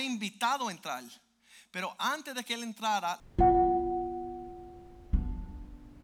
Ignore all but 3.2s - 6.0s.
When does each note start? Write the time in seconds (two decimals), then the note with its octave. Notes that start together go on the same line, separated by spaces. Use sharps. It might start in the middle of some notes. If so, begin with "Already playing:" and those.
3.39 B3 F4 F#5
5.13 B3 D4